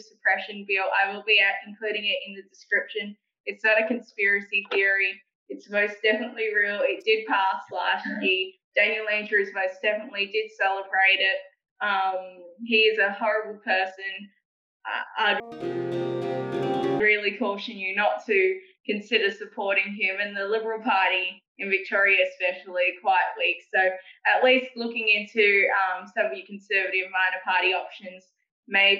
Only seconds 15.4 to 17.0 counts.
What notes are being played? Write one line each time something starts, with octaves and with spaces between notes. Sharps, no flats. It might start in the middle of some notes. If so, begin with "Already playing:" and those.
Already playing: A#3
D#4
C3 F3 G#3 F4
C3 G3 A#3 G4
C3 G3 A#3 G4
C#3 G3 A#3 F4
C4
C#4
C#3 G3